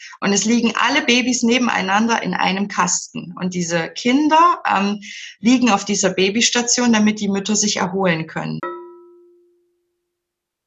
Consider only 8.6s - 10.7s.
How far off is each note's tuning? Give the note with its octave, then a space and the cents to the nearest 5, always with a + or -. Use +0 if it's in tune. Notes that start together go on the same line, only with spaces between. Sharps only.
F4 +0 E6 -15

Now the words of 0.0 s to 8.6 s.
Und es liegen alle Babys nebeneinander in einem Kasten. Und diese Kinder ähm, liegen auf dieser Babystation, damit die Mütter sich erholen können.